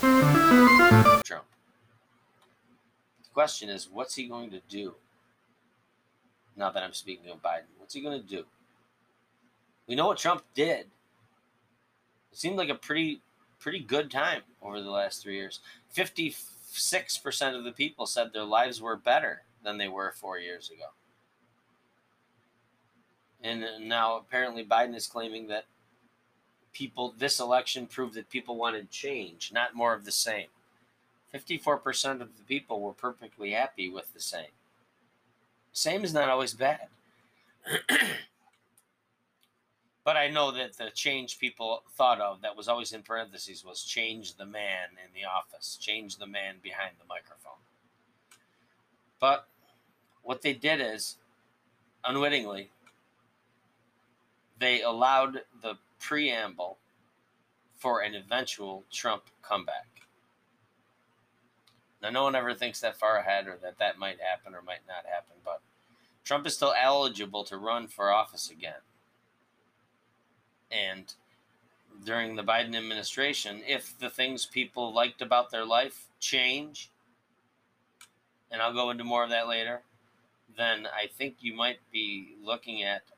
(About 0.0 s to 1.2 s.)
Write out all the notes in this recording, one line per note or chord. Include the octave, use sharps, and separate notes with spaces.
C4
D3
E4
B3
C6
F4
A2
D5